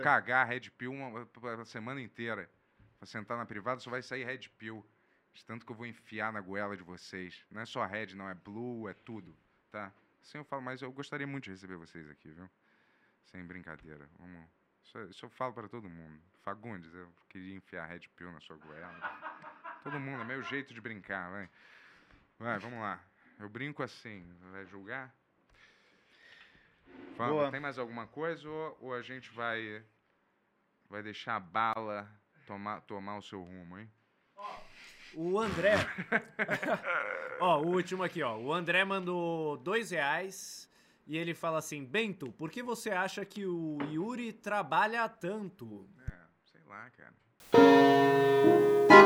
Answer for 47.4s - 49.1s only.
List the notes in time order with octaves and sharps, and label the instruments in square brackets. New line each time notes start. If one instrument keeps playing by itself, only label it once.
[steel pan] C#4 A#4 [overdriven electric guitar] G#4 F5
[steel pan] D#4 F4
[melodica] G#3 F4 B5 [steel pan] D#4 G4 [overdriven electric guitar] G#4 G#5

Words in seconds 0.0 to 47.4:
cagar Red Pill uma, a semana inteira. Pra sentar na privada só vai sair Red Pill. De tanto que eu vou enfiar na goela de vocês. Não é só Red, não. É Blue, é tudo. Tá? Assim eu falo, mas eu gostaria muito de receber vocês aqui, viu? Sem brincadeira. Vamos. Isso, isso eu falo para todo mundo. Fagundes, eu queria enfiar Red Pill na sua goela. todo mundo, é meu jeito de brincar, vai. Vai, vamos lá. Eu brinco assim. Vai julgar? Vamos, Boa. tem mais alguma coisa ou, ou a gente vai vai deixar a bala tomar, tomar o seu rumo, hein? O André. ó, o último aqui, ó. O André mandou dois reais e ele fala assim: Bento, por que você acha que o Yuri trabalha tanto? É, sei lá, cara.